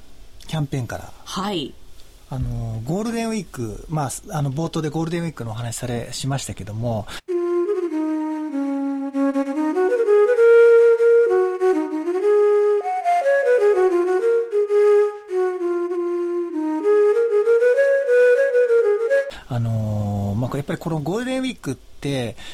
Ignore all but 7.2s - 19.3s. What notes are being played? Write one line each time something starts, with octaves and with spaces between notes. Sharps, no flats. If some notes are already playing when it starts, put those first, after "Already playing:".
F#4
F4
G#4
F#4
F4
D#4
C#4
C#4
C#4
C#4
D#4
F#4
B4
A#4
G#4
B4
A#4
A#4
F#4
F#4
D#4
D#4
F4
F#4
G#4
F#5
F5
C#5
B4
G#4
F#4
F4
F#4
A#4
G#4
G#4
F#4
F4
F#4
F4
D#4
G#4
A#4
G#4
A#4
B4
C#5
B4
C#5
B4
A#4
G#4
A#4
C#5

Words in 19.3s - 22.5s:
あの、まあ、やっぱりこのゴールデンウィークって、